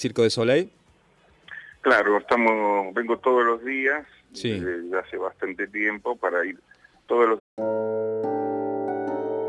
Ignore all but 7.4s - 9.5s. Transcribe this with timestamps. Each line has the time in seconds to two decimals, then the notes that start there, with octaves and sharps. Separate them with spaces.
7.58 A2 A#4
8.23 D4 G4
8.88 F#5
9.07 C#4 D#4 A4